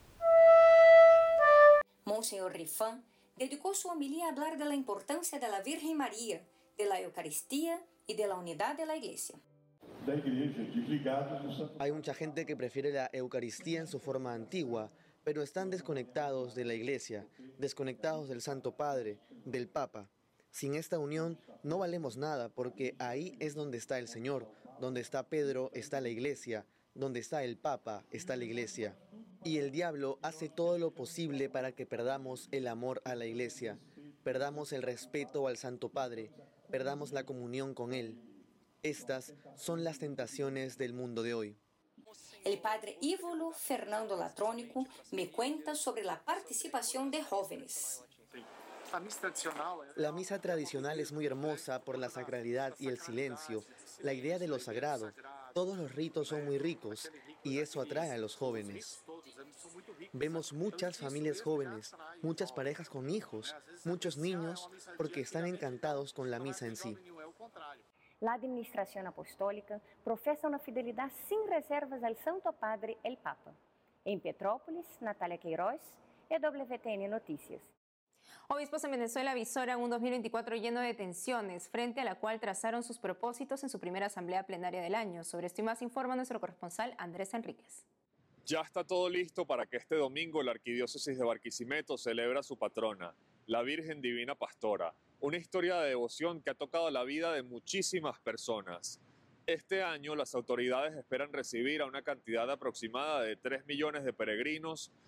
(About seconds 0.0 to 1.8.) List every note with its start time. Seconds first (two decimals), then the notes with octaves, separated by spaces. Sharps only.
0.23 E5
1.41 D5